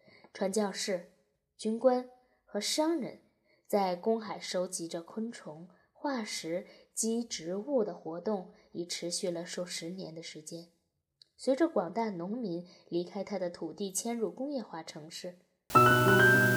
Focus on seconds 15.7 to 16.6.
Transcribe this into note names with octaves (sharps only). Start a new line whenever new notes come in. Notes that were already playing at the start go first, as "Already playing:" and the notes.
B2 E6
F#6
B2
G3 F#6
G3 G6
B2